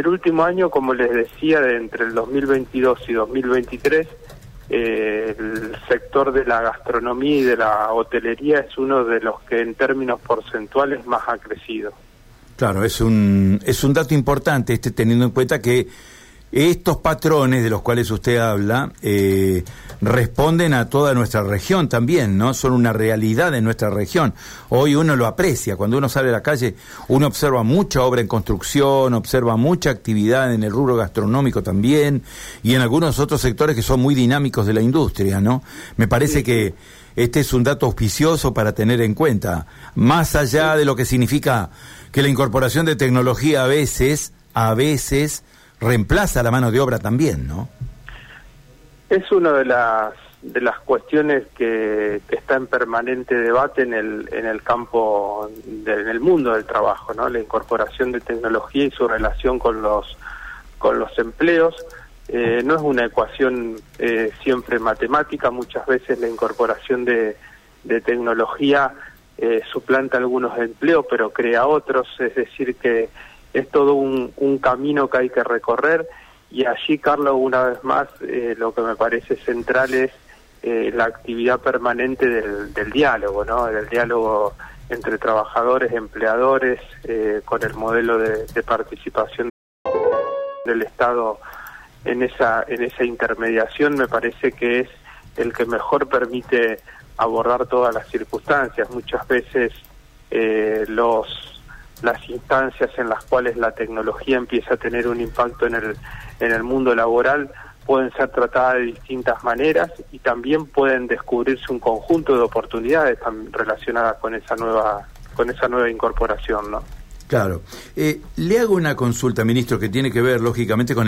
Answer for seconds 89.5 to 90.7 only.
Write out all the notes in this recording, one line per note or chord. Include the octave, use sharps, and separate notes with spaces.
C5
A4
B4
C#5